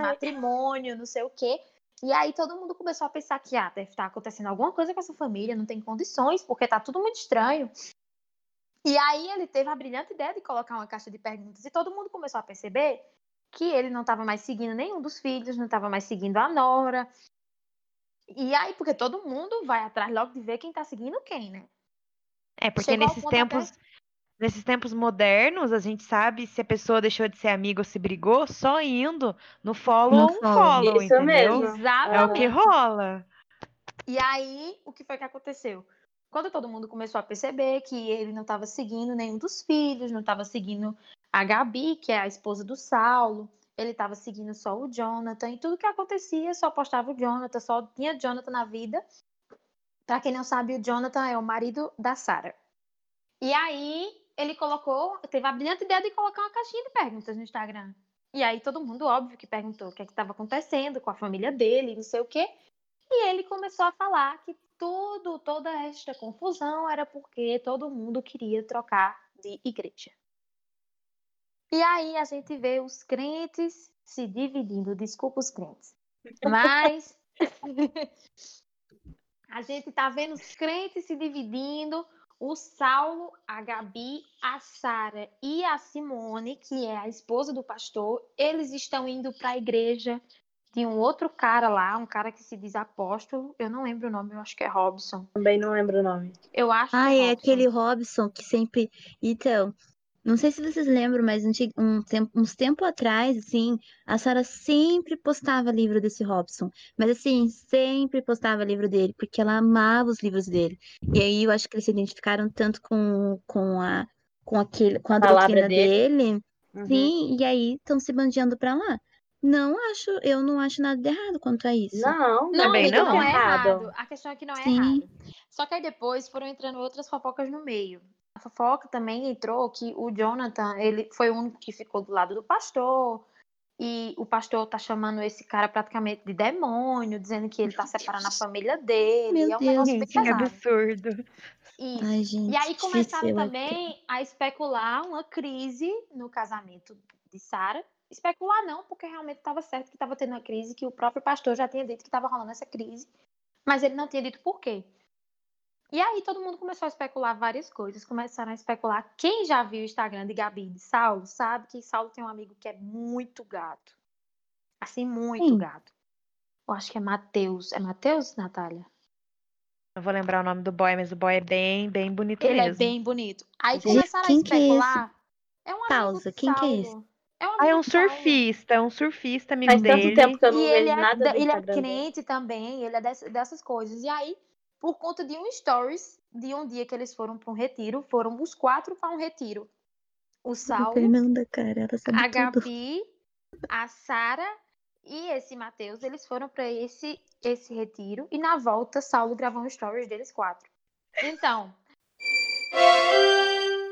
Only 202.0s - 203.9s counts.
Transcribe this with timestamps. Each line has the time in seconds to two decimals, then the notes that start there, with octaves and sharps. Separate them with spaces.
202.23 D7
202.73 F4 C5 E5 F5 C#6
203.12 G4 G6